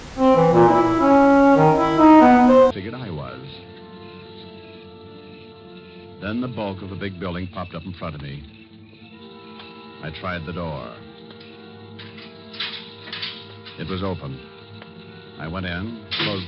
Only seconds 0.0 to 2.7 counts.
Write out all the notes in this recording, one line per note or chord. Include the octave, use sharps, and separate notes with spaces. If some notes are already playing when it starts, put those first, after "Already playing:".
C4
E3
A#2
E4
C#4
D#3
E4
D#4
B3
C5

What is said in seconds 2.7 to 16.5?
figured I was. Then the bulk of the big building popped up in front of me. I tried the door. It was open. I went in, closed